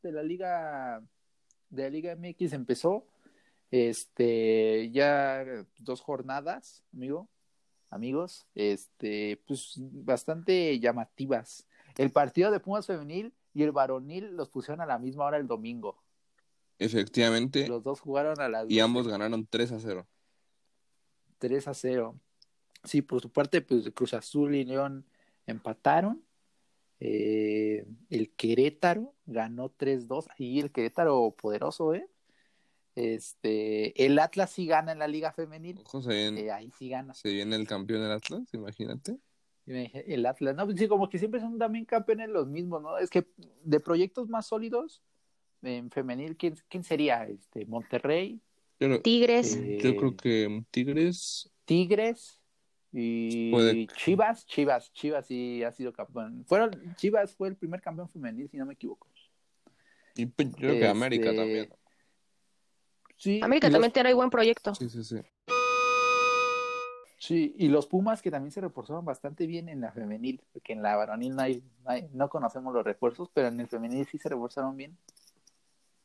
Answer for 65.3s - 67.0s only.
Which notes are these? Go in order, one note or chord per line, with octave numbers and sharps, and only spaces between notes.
B4 D#6